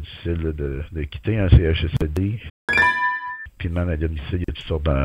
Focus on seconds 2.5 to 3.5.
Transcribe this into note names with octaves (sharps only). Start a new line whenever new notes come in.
B5 G#6 A6 D7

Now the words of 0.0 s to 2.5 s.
difficile de, de, quitter un CHSLD.